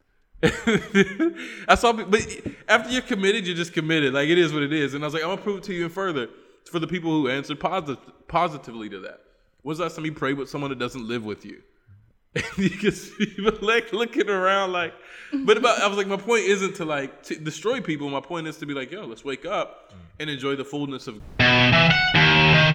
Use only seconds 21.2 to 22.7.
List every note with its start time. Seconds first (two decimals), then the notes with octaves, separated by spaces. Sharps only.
21.40 B2
21.72 E3
21.91 F#5
22.15 D#2
22.54 D#3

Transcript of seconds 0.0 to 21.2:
I saw, but after you're committed, you're just committed. Like it is what it is. And I was like, I'm gonna prove it to you even further for the people who answered positive, positively to that. When's the last time you prayed with someone that doesn't live with you? And you can see like looking around like, but about, I was like, my point isn't to like to destroy people. My point is to be like, yo, let's wake up and enjoy the fullness of